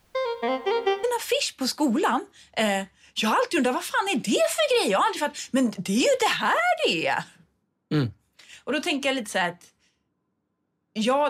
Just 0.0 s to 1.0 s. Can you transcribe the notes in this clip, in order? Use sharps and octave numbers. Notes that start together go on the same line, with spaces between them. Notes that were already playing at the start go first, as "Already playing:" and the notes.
C5
A#4
A#3
C4
G4
A#4
G4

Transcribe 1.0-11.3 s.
en affisch på skolan. Eh, jag har alltid undrat, vad fan är det för grej? Jag har aldrig fattat, men det är ju det här det är. Mm. Och då tänker jag lite så här att Ja,